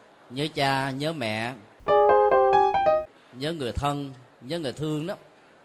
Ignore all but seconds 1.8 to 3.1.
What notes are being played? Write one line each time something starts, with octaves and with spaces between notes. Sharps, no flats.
G#4 D5
C5
G4 C5
G#5
G5
D#5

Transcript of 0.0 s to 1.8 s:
nhớ cha, nhớ mẹ,